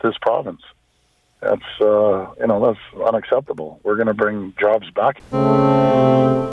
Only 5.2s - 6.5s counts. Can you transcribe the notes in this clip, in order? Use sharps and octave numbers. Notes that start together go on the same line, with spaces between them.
A#2 C#3 G#3 A3 C4
C3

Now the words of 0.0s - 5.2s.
this province. That's uh, you know that's unacceptable. We're going to bring jobs back